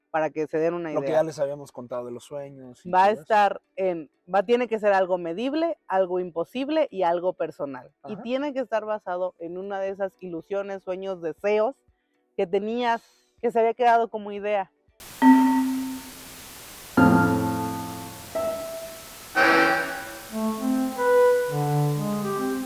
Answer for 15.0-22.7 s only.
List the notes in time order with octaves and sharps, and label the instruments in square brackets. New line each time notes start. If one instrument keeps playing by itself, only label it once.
[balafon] C4
[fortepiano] F2 A2 F6
E5
[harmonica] E3 C#4 G5
[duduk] A3
C4
B4
D3
G#3
G4
C4